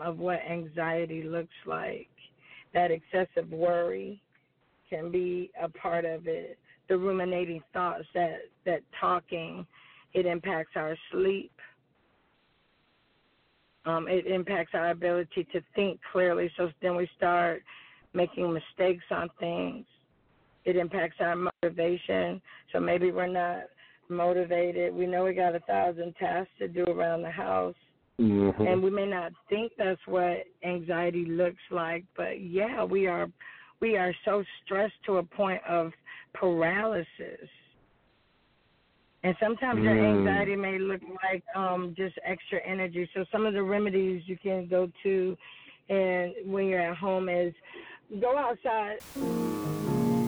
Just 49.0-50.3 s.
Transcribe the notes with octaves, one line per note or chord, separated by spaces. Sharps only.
C#4
G#2 F3 A#3
D#3 G#3
A#2 C#3 F3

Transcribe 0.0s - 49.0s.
of what anxiety looks like. That excessive worry can be a part of it. The ruminating thoughts, that that talking, it impacts our sleep. Um, it impacts our ability to think clearly. So then we start making mistakes on things. It impacts our motivation. So maybe we're not motivated. We know we got a thousand tasks to do around the house. Mm-hmm. And we may not think that's what anxiety looks like, but yeah, we are we are so stressed to a point of paralysis. And sometimes mm. the anxiety may look like um just extra energy. So some of the remedies you can go to and when you're at home is go outside